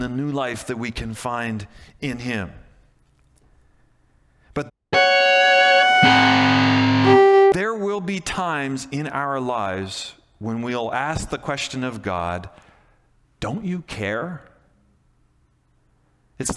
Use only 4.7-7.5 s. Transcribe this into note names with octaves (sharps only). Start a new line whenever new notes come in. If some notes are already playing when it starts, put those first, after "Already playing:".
C#5 F#5
C4 G#4
G4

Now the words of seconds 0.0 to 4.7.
the new life that we can find in him. But